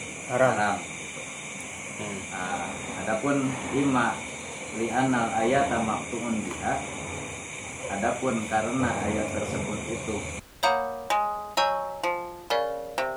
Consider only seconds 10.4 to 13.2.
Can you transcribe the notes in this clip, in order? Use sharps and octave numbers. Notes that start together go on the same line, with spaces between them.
A#3 C#5 F#5 B5 D#6 G6
G#3
F#3 D#5 G#5 C#6 E6 G6
F3
C#3 A#4 D5 F5
C3